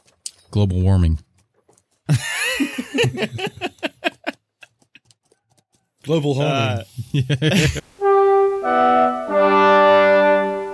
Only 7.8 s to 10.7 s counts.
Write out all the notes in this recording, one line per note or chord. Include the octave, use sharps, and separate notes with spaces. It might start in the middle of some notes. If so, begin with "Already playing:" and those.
G4
B3 E4 D5 E5 F#5
G3 D4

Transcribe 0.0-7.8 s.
global warming. Global Homing. Uh,